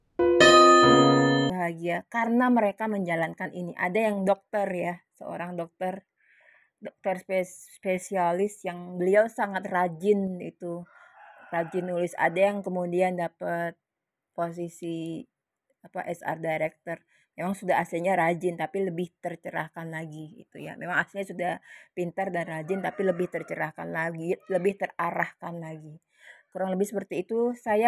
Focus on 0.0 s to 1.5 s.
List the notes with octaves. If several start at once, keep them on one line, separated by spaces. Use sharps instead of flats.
F4 B4
C4 D#5 A6 G7
C#3 A#3 B3